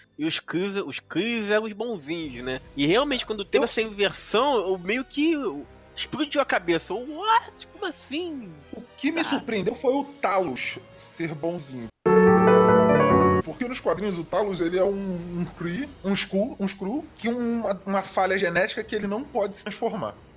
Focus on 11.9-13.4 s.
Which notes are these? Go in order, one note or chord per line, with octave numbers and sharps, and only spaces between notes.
F#3 A4
A4
A2 G4
A4
A3 B4
A4
A2 B4
E5
D3 D5
B4
C#5
F#2 F#4
F#4